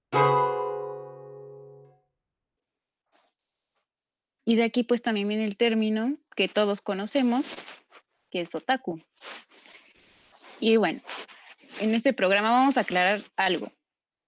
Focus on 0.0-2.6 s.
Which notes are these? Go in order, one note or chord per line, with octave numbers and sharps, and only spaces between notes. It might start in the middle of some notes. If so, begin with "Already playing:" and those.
C#3 F#4 G#4 B4 C5